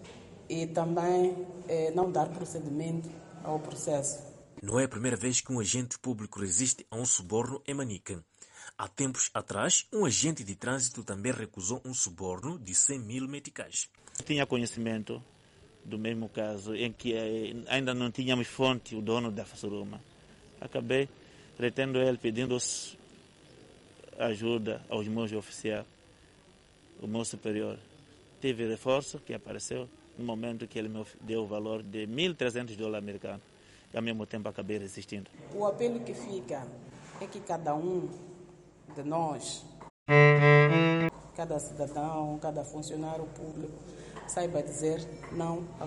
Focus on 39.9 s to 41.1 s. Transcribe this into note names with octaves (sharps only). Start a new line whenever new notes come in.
D3
D3
E3